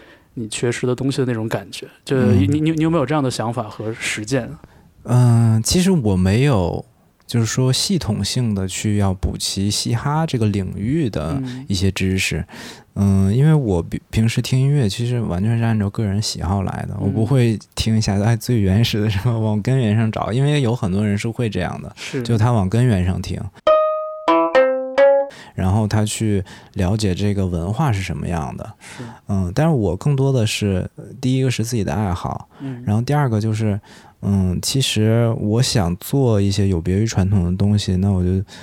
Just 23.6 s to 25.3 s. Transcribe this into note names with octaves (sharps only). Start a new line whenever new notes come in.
D#5
E3
C4
C#4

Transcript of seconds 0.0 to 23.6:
你缺失的东西的那种感觉？就你你你有没有这样的想法和实践？嗯，其实我没有，就是说系统性的去要补齐嘻哈这个领域的嗯。一些知识。嗯，因为我平平时听音乐其实完全是按照个人喜好来的，我不嗯会听一下哎最原始的什么往根源上找，因为有很多人是会这样的，是。就他往根源上听，